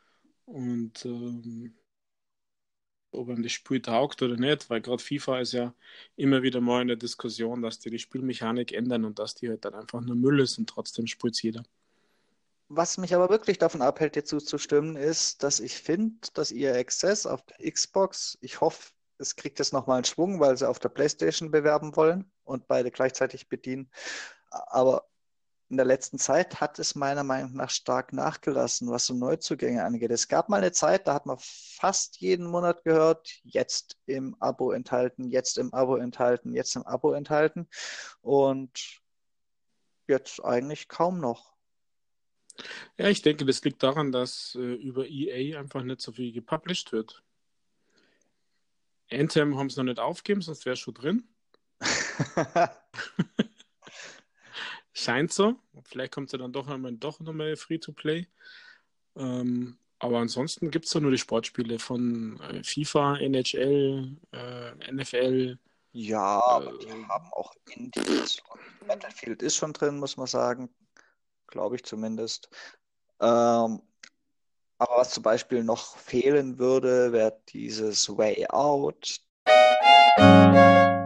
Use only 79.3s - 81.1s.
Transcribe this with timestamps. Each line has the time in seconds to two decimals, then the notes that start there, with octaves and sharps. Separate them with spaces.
79.47 D#5 F#5
79.82 F5 G#5
80.18 G#2 F#3 C#4 D#5 F#5
80.53 C#5 F5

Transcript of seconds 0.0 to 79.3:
Und ähm, ob einem das Spiel taugt oder nicht, weil gerade FIFA ist ja immer wieder mal in der Diskussion, dass die die Spielmechanik ändern und dass die halt dann einfach nur Müll ist und trotzdem spielt jeder. Was mich aber wirklich davon abhält, dir zuzustimmen, ist, dass ich finde, dass ihr Access auf der Xbox, ich hoffe, es kriegt jetzt nochmal einen Schwung, weil sie auf der PlayStation bewerben wollen und beide gleichzeitig bedienen. Aber in der letzten Zeit hat es meiner Meinung nach stark nachgelassen, was so Neuzugänge angeht. Es gab mal eine Zeit, da hat man fast jeden Monat gehört, jetzt im Abo enthalten, jetzt im Abo enthalten, jetzt im Abo enthalten. Und jetzt eigentlich kaum noch. Ja, ich denke, das liegt daran, dass äh, über EA einfach nicht so viel gepublished wird. Anthem haben es noch nicht aufgegeben, sonst wäre es schon drin. Scheint so. Vielleicht kommt es ja dann doch einmal doch nochmal Free-to-Play. Ähm, aber ansonsten gibt es doch nur die Sportspiele von äh, FIFA, NHL, äh, NFL. Ja, aber die äh, haben auch Indies Battlefield ist schon drin, muss man sagen glaube ich zumindest. Ähm, aber was zum Beispiel noch fehlen würde, wäre dieses Way Out.